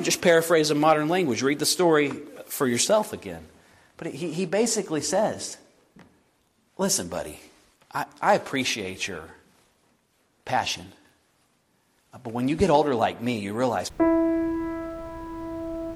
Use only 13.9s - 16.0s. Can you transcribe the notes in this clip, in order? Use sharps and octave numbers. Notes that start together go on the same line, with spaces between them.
E4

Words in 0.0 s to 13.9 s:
just paraphrase in modern language, read the story for yourself again. But he, he basically says, Listen, buddy, I, I appreciate your passion. But when you get older like me, you realize